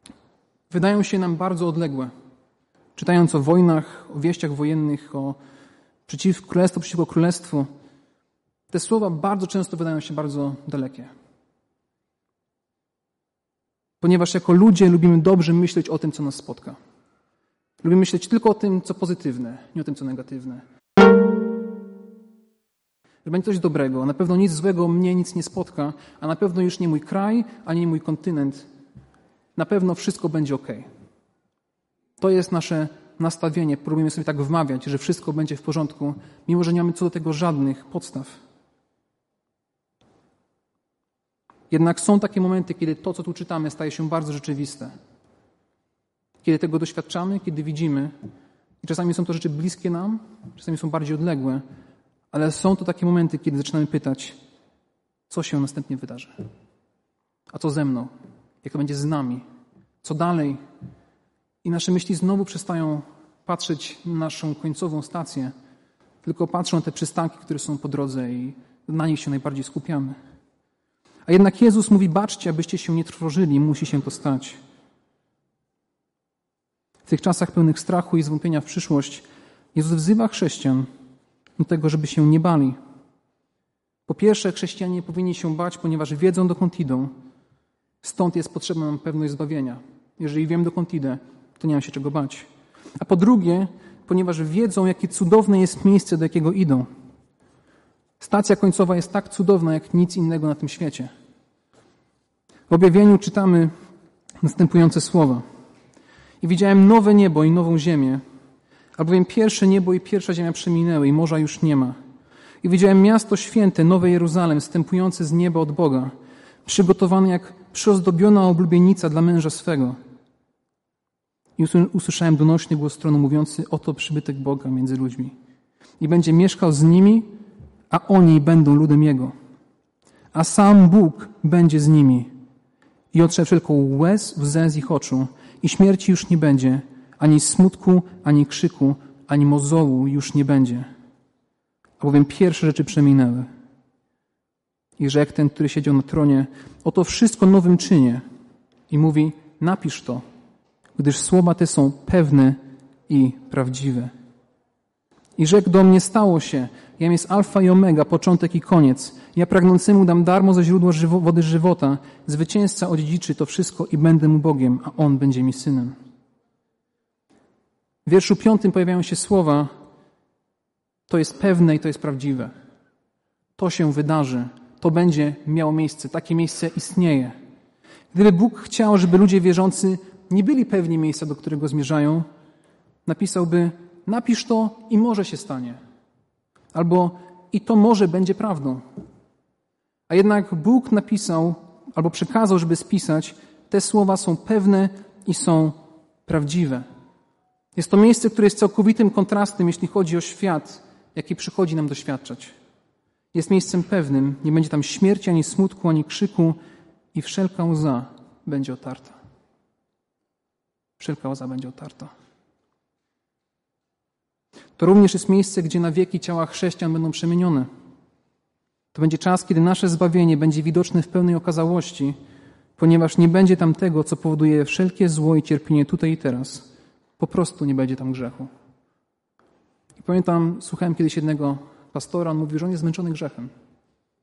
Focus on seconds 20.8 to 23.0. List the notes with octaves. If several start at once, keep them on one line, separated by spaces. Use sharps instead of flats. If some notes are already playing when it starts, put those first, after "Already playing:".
G3 A3 A#4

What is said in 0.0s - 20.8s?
wydają się nam bardzo odległe. Czytając o wojnach, o wieściach wojennych, o przeciw królestwu, przeciwko królestwu, te słowa bardzo często wydają się bardzo dalekie. Ponieważ jako ludzie lubimy dobrze myśleć o tym, co nas spotka. Lubimy myśleć tylko o tym, co pozytywne, nie o tym, co negatywne.